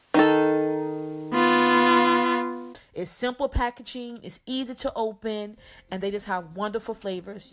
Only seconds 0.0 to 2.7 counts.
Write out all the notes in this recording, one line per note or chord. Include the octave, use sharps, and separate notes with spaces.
D#3 D#4 A4
B3 F4